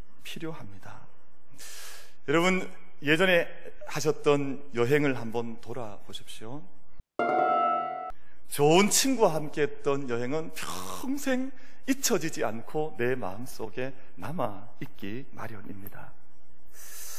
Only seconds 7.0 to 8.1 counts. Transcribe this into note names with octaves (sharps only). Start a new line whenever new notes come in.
F5
F#5
E5